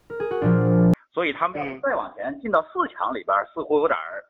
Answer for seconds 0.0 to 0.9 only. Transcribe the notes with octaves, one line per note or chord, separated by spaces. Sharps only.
A#4
G#4
F#4
A#2 F3 D4 F4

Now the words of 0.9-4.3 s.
所以他们再往前进到四强里边，似乎有点